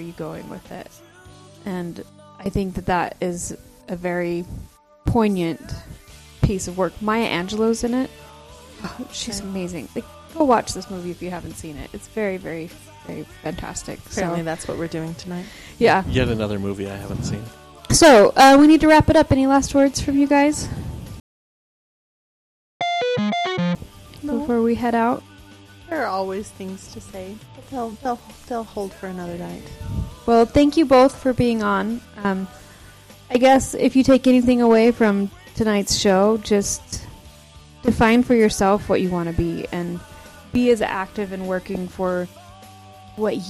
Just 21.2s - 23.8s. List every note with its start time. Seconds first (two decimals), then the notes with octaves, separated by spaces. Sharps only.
22.81 F5
23.02 B4
23.18 G#3
23.32 F5
23.45 F#4
23.58 F3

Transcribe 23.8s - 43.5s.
No. before we head out? There are always things to say, but they'll they'll they'll hold for another night. Well, thank you both for being on. Um, I guess if you take anything away from tonight's show, just define for yourself what you want to be and be as active in working for what